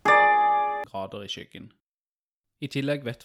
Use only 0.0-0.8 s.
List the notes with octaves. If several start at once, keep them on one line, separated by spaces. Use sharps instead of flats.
G#4 D5